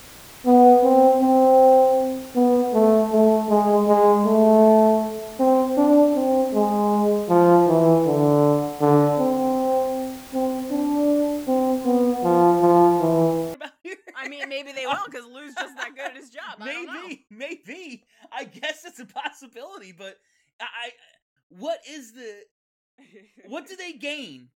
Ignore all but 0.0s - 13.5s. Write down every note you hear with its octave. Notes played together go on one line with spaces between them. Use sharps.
B3
C4
C4
B3
A3
A3
G#3
G#3
A3
C4
D4
C4
G#3
F3
E3
D3
D3
C4
C4
D4
C4
B3
F3
F3
E3